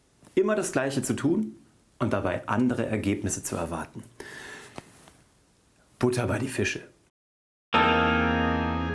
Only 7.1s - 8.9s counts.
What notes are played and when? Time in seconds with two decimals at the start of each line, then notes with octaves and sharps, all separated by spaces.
7.74 E2 A#3 C4 D#4 G#4 A5 D#6 E6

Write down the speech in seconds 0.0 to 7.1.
immer das Gleiche zu tun und dabei andere Ergebnisse zu erwarten. Butter bei die Fische.